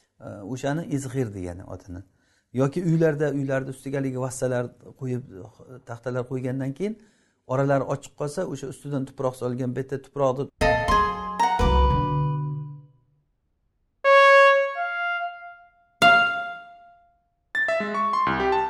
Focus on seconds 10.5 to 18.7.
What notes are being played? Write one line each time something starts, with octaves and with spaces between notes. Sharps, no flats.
A#2 A4 D#5 F5
F#3 G#4 C6
F#5 A#5
C2 F#2 B4 D6
B2 D3
C#5
F5
F5
A6
E5
G#3
C#6
C6
C2
G4
A5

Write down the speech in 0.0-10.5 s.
o'shani izhir degani otini. Yoki uylarda uylarni ustiga haligi vassalar qo'yib taxtalar qo'ygandan keyin oralari ochiq qolsa o'sha ustidan tuproq solgan bitta tuproqni